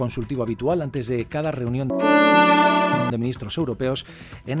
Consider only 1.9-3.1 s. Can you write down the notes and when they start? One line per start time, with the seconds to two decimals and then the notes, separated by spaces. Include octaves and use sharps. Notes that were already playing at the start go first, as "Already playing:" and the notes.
Already playing: F#3 C#4 E4
2.02 A3 D4
2.32 F#3
2.62 E4
2.92 B2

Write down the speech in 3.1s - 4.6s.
de ministros europeos en